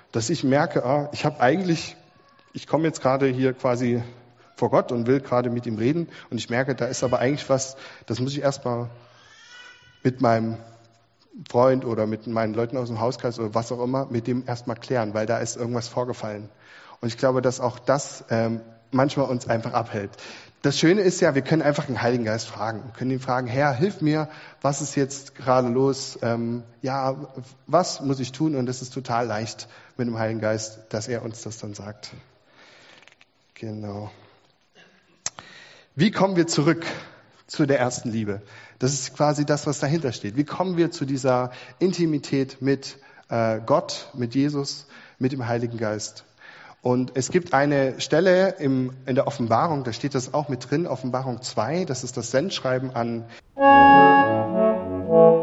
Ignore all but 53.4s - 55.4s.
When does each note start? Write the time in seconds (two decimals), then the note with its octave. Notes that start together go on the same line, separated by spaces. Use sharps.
53.59 E2 C#4 C#5
53.88 D3 F#3
54.18 A2
54.47 F#3 A3
54.76 F#2
55.05 E3 A3